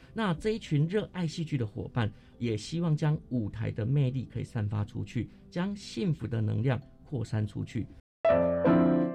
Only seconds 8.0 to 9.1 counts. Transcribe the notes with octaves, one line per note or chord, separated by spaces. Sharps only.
E5
F2 D5
D3 F3 C4 E4 C5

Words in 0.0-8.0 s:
那这一群热爱戏剧的伙伴，也希望将舞台的魅力可以散发出去，将幸福的能量扩散出去。